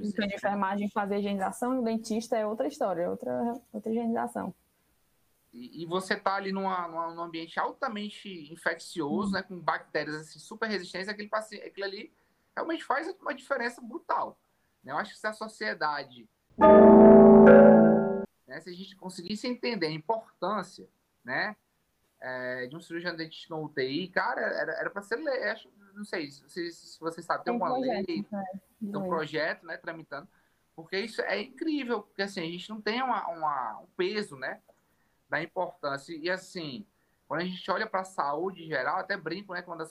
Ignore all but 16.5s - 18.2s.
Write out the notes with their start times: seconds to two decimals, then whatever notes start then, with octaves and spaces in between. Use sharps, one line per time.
16.61 E2 G3 A3 D#4 A4 D#5
17.46 B4 C#5 D5